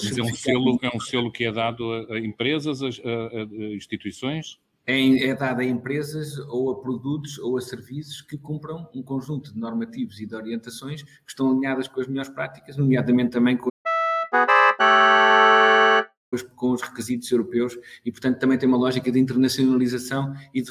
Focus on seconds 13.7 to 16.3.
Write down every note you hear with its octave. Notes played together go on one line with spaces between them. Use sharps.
E5
B3 F#4 G#4
G#4 C5 D5 B5 E6
A3 G4 A4 C#5 F#6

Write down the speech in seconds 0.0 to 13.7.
Mas é um, selo, é um selo que é dado a, a empresas, a, a, a instituições? É, é dada a empresas ou a produtos ou a serviços que cumpram um conjunto de normativos e de orientações que estão alinhadas com as melhores práticas, nomeadamente também com